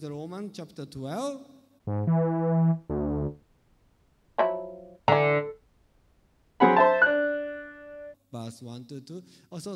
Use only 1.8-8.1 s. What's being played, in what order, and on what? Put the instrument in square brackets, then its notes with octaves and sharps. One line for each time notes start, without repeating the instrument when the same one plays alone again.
[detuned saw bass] G#2
E3
D2
[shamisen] F3 F#3 E4
[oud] D3 [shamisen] E3 A#5
[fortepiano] F#3 C4 G#4 F#5 B5
C5 E5 A5
D4 F#6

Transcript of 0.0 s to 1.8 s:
the Roman chapter 12,